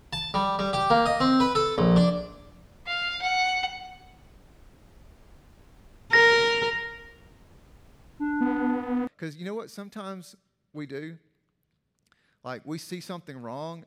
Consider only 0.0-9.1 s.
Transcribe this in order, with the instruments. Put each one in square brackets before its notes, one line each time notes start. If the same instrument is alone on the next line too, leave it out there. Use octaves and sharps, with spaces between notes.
[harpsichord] A5
G3
G3
G4
A#3
D#5
C4
B4
A4
A#1
D4
[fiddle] F5
F#5
[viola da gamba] A#4 [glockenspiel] A#6
[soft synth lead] D4
[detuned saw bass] B3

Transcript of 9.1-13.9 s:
Because you know what sometimes we do? Like we see something wrong